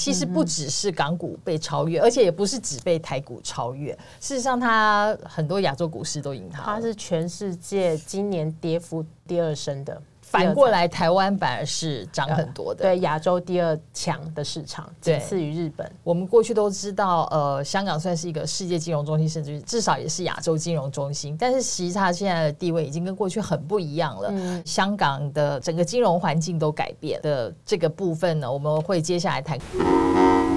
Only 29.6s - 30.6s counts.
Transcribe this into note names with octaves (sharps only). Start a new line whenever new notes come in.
F#4
E2
F#2 E4
F#2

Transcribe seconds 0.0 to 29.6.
其实不只是港股被超越，而且也不是只被台股超越，事实上它很多亚洲股市都赢它，它是全世界今年跌幅第二深的。反过来，台湾反而是涨很多的。对，亚洲第二强的市场，仅次于日本。我们过去都知道，呃，香港算是一个世界金融中心，甚至至少也是亚洲金融中心。但是，其实它现在的地位已经跟过去很不一样了。香港的整个金融环境都改变的这个部分呢，我们会接下来谈。